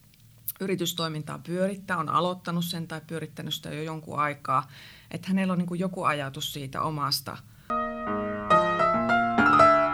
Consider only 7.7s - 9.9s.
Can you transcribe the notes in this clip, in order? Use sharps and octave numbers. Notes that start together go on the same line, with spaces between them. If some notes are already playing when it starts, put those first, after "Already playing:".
Already playing: A#3 D#5 D#6
G#2
F3 D#5 D#6
E5 E6
A#2
F5 F6
D2 F6
E6
D#6
E5 E6